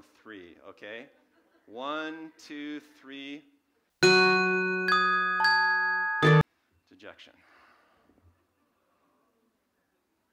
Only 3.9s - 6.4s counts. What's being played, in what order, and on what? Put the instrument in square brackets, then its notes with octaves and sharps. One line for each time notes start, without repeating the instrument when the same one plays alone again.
[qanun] F#3 [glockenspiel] F#6 D#7
[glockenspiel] D#6 G#6
A5 G#6
[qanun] D#3 A4 D5 [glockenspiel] D#6